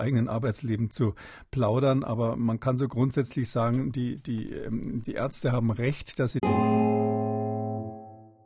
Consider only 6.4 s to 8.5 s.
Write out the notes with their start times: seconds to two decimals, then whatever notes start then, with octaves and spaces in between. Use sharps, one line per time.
6.43 A2 C4 G#4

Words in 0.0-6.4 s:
eigenen Arbeitsleben zu plaudern. Aber man kann so grundsätzlich sagen, die, die, ähm, die Ärzte haben recht, dass sie